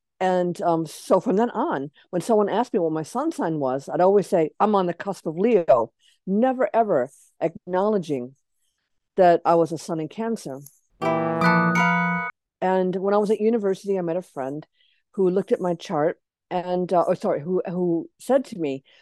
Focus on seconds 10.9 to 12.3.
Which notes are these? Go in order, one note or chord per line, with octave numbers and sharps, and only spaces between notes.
A#2 E3 E4 G4
F3 A4 B5 D6 D#6 F#6
A#4 B4 F5 C#7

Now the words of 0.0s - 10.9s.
And um, so from then on, when someone asked me what my sun sign was, I'd always say, I'm on the cusp of Leo, never ever acknowledging that I was a sun in Cancer.